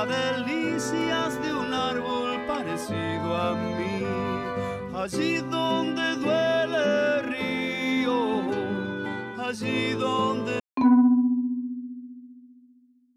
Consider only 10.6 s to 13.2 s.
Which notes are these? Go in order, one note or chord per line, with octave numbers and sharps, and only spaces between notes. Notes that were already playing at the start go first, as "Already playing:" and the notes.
B3 C4